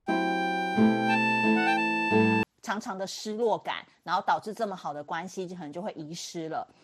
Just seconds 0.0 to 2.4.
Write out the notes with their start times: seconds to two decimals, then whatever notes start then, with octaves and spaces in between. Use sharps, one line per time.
0.08 F#3 C4 E4 G4 G5
0.75 B2 A3 C4 E4 G4
1.09 A5
1.43 E3 A3 C4 E4
1.56 F#5
1.66 G5
1.77 A5
2.11 A2 G3 B3 E4 A4